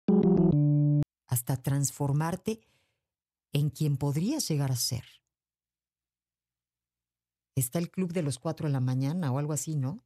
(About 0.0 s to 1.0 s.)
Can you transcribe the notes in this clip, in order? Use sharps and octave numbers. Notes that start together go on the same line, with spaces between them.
F#3 G#3
F3 G3
E3 F#3
D3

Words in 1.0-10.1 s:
hasta transformarte en quien podrías llegar a ser. Está el club de los cuatro de la mañana o algo así, ¿no?